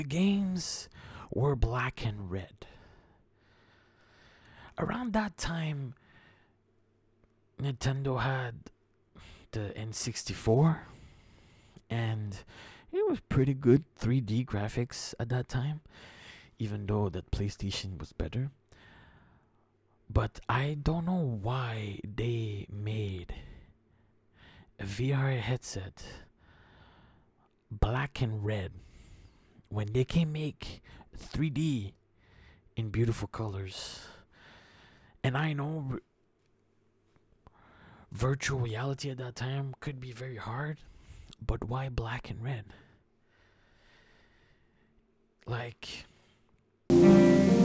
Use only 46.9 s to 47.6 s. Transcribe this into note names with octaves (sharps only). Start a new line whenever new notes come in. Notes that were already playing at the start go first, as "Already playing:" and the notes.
Already playing: F2 D3 F3 G#3 C4
G3
F#3 A#3